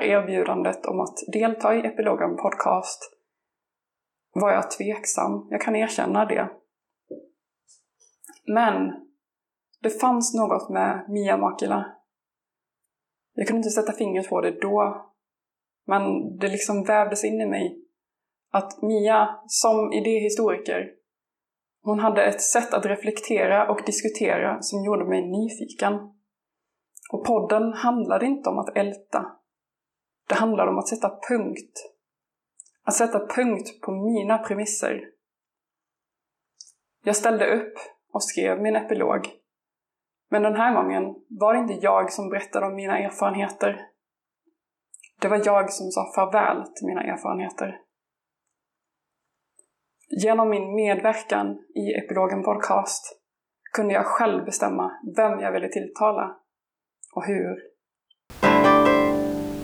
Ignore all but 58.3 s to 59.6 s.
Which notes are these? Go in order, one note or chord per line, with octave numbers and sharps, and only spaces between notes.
G2 D3 A3 E4 C5 E5
D5 G5
C5 E5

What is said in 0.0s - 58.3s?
erbjudandet om att delta i Epilogen podcast var jag tveksam. Jag kan erkänna det. Men det fanns något med Mia Makila. Jag kunde inte sätta fingret på det då. Men det liksom vävdes in i mig att Mia, som idéhistoriker, hon hade ett sätt att reflektera och diskutera som gjorde mig nyfiken. Och podden handlade inte om att älta. Det handlade om att sätta punkt. Att sätta punkt på mina premisser. Jag ställde upp och skrev min epilog. Men den här gången var det inte jag som berättade om mina erfarenheter. Det var jag som sa farväl till mina erfarenheter. Genom min medverkan i Epilogen Podcast kunde jag själv bestämma vem jag ville tilltala och hur.